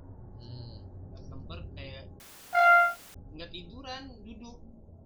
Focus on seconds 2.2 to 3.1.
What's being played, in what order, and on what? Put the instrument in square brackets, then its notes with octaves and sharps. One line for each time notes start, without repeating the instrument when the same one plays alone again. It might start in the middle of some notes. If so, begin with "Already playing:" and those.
[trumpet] F5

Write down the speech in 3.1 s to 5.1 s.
nggak tiduran duduk